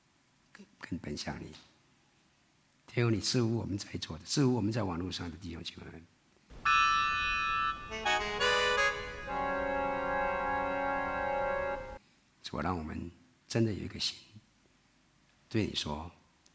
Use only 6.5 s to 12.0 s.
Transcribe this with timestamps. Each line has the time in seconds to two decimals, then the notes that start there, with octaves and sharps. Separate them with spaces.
6.65 D6 E6 F#6 G#6 A6 D#7
7.90 A3
8.05 D#4 F#4 G#5
8.19 G#3
8.40 G#3 B4 D5
8.77 G#4 C#5
9.27 F#3 G3 C#4 C5 C#5